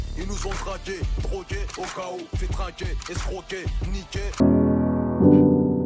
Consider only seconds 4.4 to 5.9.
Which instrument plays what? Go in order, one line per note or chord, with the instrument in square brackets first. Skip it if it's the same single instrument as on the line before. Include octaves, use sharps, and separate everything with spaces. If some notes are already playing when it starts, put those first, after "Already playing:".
Already playing: [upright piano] E2 B2 G#3 C#4 E4
F#2 D3 G3 B3 D4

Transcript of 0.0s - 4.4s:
Ils nous ont traqué, drogué, au où, fait trinquer, escroqué, niqué,